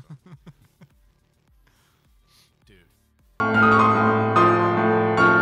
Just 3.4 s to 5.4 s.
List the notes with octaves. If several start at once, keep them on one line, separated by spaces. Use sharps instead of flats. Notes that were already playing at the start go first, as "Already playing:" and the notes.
Already playing: A2 C4 C#6 F6
A2 F6
D#6
C#6
C6 D#6
A2
F3 C6 D#6
A2
F3 C#6 F6